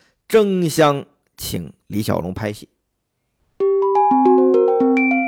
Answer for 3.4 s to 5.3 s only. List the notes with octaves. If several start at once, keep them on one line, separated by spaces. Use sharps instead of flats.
G4
B5
G#5
C4
F#4
C5
A#4
G5
C4
D7
F5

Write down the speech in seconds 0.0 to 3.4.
争相请李小龙拍戏。